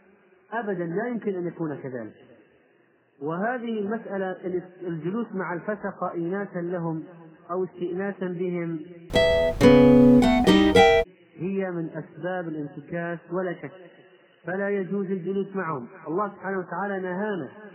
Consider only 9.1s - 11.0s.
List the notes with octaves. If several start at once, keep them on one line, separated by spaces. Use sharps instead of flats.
E2 E5
C#3 B3
A3 F#5
G3 D#4 E4 G4 D#5
A#4 E5 F#5 G5